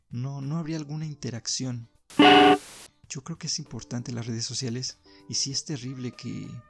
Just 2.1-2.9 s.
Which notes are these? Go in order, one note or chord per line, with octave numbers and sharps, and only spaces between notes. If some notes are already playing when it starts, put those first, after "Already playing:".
D4 G4 G#4 F#5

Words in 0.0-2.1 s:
No, no habría alguna interacción.